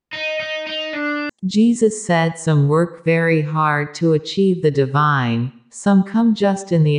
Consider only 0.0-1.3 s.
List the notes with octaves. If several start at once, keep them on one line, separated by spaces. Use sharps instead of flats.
D#4
D#4
D#4
D4